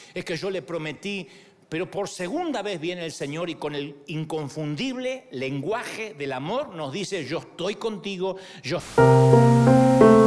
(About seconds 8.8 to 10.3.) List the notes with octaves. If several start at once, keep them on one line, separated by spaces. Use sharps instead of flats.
C3 A#4
A#3
C4
A3